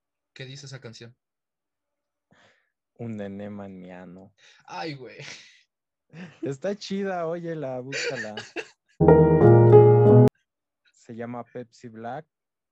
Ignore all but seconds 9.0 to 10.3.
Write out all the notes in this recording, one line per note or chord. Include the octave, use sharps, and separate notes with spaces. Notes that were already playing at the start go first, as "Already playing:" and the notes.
Already playing: E2 D#3 G#3
A#4
A#2 G#3
G#4
B2 G#3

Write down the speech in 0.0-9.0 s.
¿Qué dice esa canción? Un enema en mi ano. Ay, güey. Está chida, óyela, búscala.